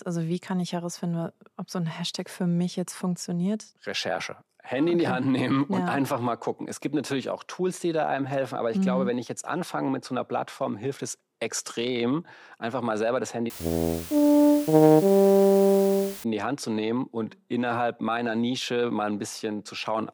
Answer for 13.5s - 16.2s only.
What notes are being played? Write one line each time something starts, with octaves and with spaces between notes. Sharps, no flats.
E2
D4
D#3
G3